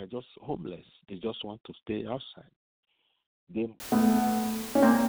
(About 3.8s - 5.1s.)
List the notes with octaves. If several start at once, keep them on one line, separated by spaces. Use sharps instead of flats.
A3 B3
C#4
A#3 C4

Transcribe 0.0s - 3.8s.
are just homeless. They just want to stay outside. They,